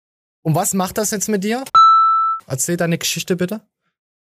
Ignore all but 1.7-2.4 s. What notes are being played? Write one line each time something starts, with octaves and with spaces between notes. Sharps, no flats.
E6